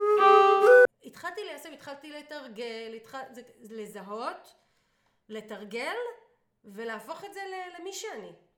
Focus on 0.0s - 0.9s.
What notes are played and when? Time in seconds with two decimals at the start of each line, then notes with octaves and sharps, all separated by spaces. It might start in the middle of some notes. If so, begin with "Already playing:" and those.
Already playing: G#4
0.18 G4
0.61 G#4
0.67 B4